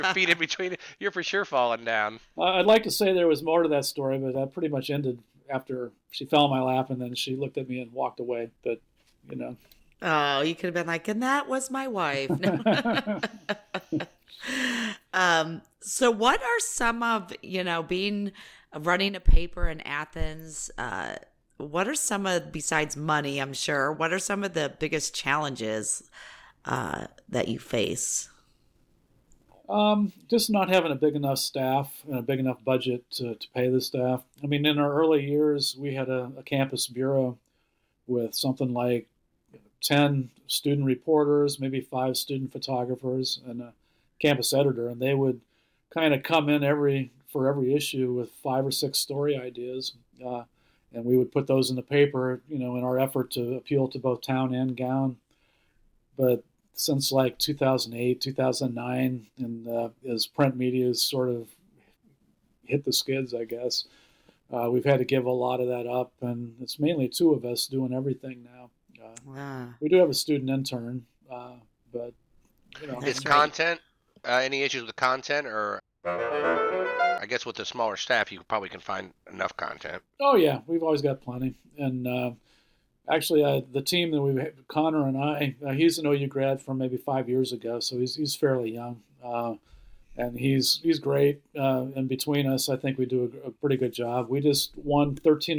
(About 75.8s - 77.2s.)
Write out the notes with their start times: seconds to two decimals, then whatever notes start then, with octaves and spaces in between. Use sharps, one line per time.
76.04 F2
76.16 A#2
76.29 D3
76.42 E2
76.55 A4
76.70 F#3
76.84 B4
76.99 F5